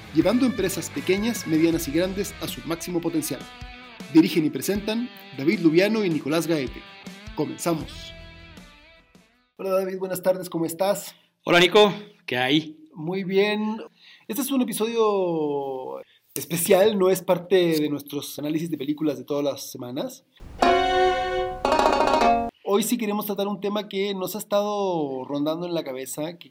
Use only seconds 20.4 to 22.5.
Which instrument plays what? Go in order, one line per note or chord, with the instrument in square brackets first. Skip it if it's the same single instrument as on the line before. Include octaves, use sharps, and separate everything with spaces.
[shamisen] C#4 F4 [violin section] F#4 C5 F#5
[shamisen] C#4
D#4
C#4
D#4
C#4
D#4
C#4
D#4
A#3 C#4